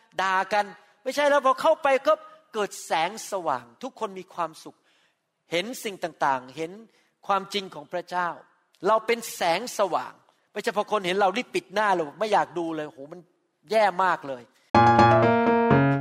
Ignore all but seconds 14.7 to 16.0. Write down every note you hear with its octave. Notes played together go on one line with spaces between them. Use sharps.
A#2 G#5
G#5
A#2 G#5
E5
A#3
A#3
C#3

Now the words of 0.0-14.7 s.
ด่ากันไม่ใช่แล้วพอเข้าไปก็เกิดแสงสว่าง ทุกคนมีความสุขเห็นสิ่งต่างๆ เห็นความจริงของพระเจ้าเราเป็นแสงสว่างไม่ใช่พอคนเห็นเรารีบปิดหน้าเลยไม่อยากดูเลยโหมันแย่มากเลย